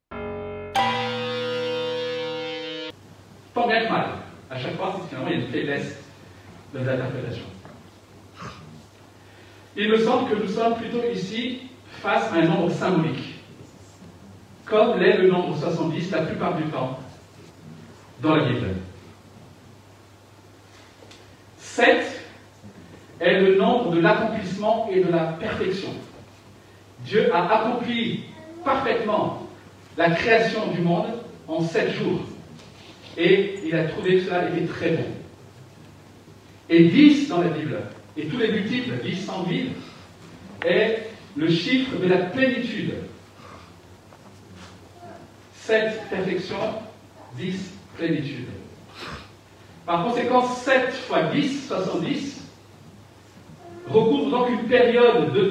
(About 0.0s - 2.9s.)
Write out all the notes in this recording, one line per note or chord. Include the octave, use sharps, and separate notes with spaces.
F#1
A#2 D#3 B4 G5 B5